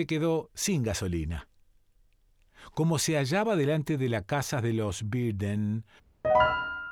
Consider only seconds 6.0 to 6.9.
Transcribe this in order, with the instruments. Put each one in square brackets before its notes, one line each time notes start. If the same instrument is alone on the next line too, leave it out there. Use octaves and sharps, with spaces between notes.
[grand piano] D#5
F#5
B5
F6
E6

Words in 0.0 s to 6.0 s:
quedó sin gasolina. Como se hallaba delante de la casa de los Birden,